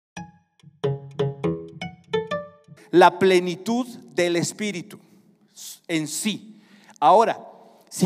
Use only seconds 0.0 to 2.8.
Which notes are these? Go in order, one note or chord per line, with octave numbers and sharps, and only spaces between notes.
G#5
C#3
C#3
E2
F#5
A4
D5